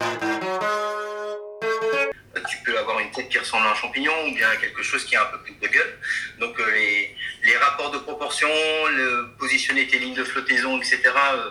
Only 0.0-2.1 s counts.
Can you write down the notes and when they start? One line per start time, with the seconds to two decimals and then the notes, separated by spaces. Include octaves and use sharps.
0.01 A2
0.21 G#2
0.41 F#3
0.61 G#3
1.62 A3
1.81 A3
1.93 C#4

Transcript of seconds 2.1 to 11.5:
euh, tu peux avoir une tête qui ressemble à un champignon ou bien quelque chose qui a un peu plus de gueule. Donc euh, les, les, rapports de proportion, le, positionner tes lignes de flottaison, etc.